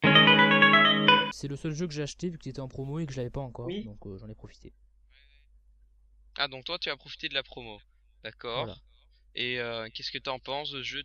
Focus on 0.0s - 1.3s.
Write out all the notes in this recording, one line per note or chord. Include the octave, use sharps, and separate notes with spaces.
D#3 G#3 C#4
D#5
B4
B4
C#5
C#5
E5
D#5
B4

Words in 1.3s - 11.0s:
c'est le seul jeu que j'ai acheté vu qu'il était en promo et que je l'avais pas encore, Oui. donc euh, j'en ai profité. ah donc toi tu as profité de la promo. D'accord. Voilà. Et euh, qu'est-ce que t'en penses de ce jeu?